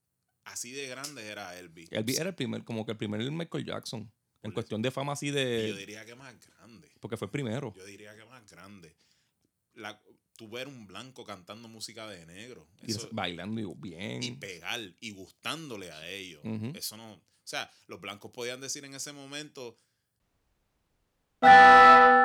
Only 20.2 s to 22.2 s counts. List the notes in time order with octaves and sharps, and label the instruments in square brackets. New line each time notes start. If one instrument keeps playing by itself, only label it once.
[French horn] B3 [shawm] E5 [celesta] G5 [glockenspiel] E6 F#6 A6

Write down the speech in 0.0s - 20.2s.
así de grande era Elvis. Elvis era el primer, como que el primer Michael Jackson. En cuestión de fama así Y yo de. diría que más grande. Porque fue el primero. Yo diría que más grande. La, tú ver un blanco cantando música de negro. Y bailando y bien. y pegar y gustándole a ellos. Eso no. O sea, los blancos podían decir en ese momento,